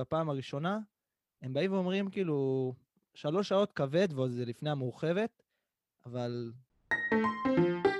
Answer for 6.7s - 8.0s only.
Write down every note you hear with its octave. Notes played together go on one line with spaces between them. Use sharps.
A#6
A3
C6
C4
F3
G4